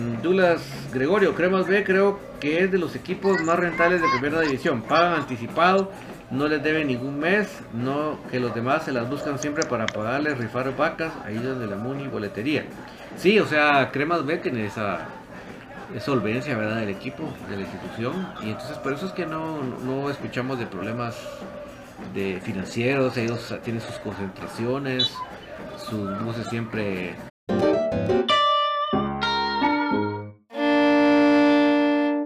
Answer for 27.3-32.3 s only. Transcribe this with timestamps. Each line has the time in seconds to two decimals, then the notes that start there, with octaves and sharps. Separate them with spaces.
27.49 G2 A#2 G3 A#3 C4 F4
27.62 D#4 G4 A4 D5
27.73 A#3 E5
27.92 F2 G#2 B3 C#4
28.09 A#3 C4 C#4 F#4 G4
28.30 D5 D#5 B6
28.93 C#2
29.23 A#4
29.61 D4 A5 C#7
29.91 G#2 G#3
30.54 A#3 D4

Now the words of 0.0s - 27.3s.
Dulas Gregorio, Cremas B creo que es de los equipos más rentables de primera división. Pagan anticipado no les debe ningún mes, no que los demás se las buscan siempre para pagarles, rifar vacas, ahí donde la Muni boletería. Sí, o sea, Cremas ve que esa, solvencia, ¿verdad? Del equipo, de la institución, y entonces por eso es que no, no escuchamos de problemas de financieros, ellos tienen sus concentraciones, sus buses siempre